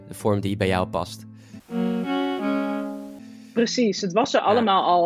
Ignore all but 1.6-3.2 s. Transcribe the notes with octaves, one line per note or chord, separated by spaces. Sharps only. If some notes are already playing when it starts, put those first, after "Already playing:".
F#3 A#3
C#4 F#4
G#3 C#4